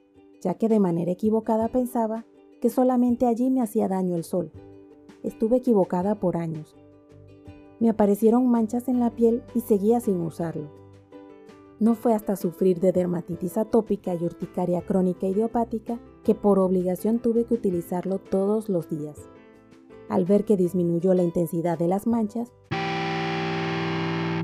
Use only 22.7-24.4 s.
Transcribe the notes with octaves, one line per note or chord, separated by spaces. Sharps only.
E3 G4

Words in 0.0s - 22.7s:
ya que de manera equivocada pensaba que solamente allí me hacía daño el sol. Estuve equivocada por años. Me aparecieron manchas en la piel y seguía sin usarlo. No fue hasta sufrir de dermatitis atópica y urticaria crónica idiopática que por obligación tuve que utilizarlo todos los días. Al ver que disminuyó la intensidad de las manchas,